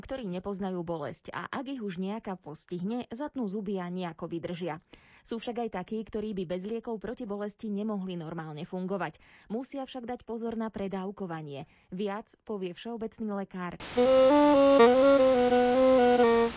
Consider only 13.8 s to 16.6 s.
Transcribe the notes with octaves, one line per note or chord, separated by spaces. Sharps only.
B3
C4
D4
C#4
A#3
B3
C4
C#4
C4
B3
B3
C4
B3
B3
A#3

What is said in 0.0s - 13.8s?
ktorí nepoznajú bolesť a ak ich už nejaká postihne, zatnú zuby a nejako vydržia. Sú však aj takí, ktorí by bez liekov proti bolesti nemohli normálne fungovať. Musia však dať pozor na predávkovanie. Viac povie všeobecný lekár